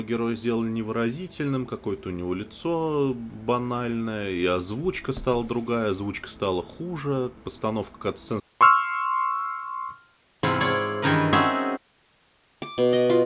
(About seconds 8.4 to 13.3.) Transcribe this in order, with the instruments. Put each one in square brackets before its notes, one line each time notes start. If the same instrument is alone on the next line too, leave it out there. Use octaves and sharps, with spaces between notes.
[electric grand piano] C6 C#6 E6 F6
[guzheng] E2 G#2 C3 E4 F4 B5
E4 F4 C#5 D5
G2 D#3 E3 D#4 A#4 B4
C4 C#4 D#4 F#4 G#4 E5
[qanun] D6
B2
D#5
F4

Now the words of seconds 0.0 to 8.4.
героя сделали невыразительным, какое-то у него лицо банальное, и озвучка стала другая, озвучка стала хуже, постановка катсцен